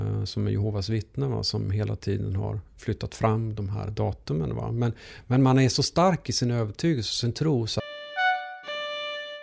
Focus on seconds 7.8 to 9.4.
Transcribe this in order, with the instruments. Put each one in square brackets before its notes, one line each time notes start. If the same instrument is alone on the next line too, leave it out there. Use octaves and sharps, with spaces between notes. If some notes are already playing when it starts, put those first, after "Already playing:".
Already playing: [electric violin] D5
[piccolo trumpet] F#5
[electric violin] D5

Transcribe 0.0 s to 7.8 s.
eh, som med Jehovas vittnen va? som hela tiden har flyttat fram de här datumen. Va? Men, men man är så stark i sin övertygelse och sin tro så